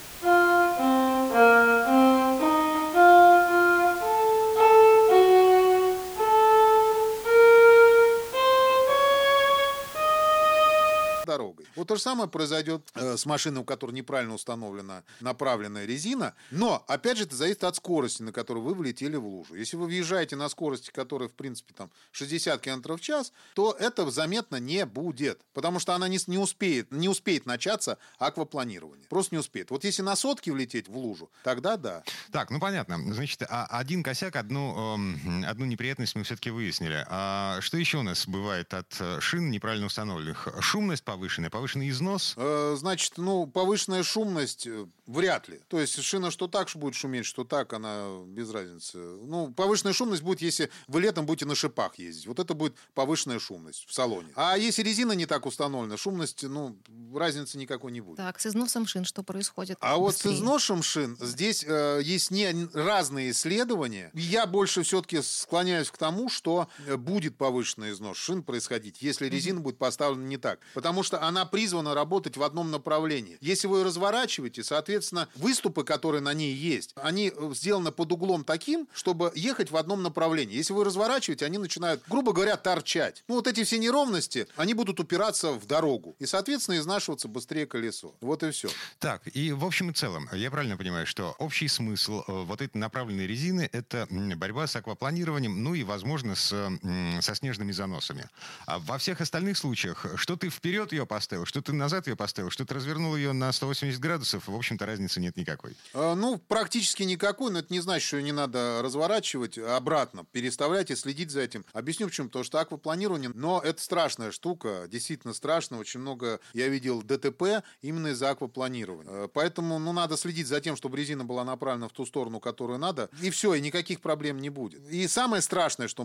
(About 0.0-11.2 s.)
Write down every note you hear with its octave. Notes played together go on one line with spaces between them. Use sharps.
F4
C4
A#3
C4
D#4
F4
F4
A4
A4
F#4
A4
A#4
C5
C#5
D#5